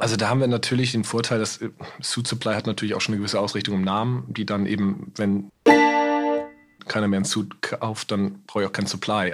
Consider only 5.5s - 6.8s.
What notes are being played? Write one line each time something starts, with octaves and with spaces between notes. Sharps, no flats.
A#3 D4 A5 B6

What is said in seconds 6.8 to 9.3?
keiner mehr einen Suit kauft, dann brauche ich auch kein Supply.